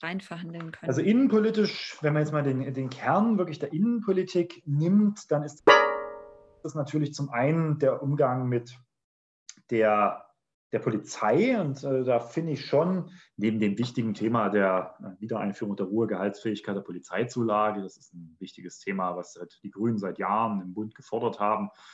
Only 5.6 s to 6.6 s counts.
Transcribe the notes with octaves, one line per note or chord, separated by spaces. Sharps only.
G#4 A#4 C#5 D5 A#5 B5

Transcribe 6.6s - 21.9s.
das natürlich zum einen der Umgang mit der, der Polizei. Und äh, da finde ich schon, neben dem wichtigen Thema der äh, Wiedereinführung der Ruhegehaltsfähigkeit der Polizeizulage, das ist ein wichtiges Thema, was die Grünen seit Jahren im Bund gefordert haben,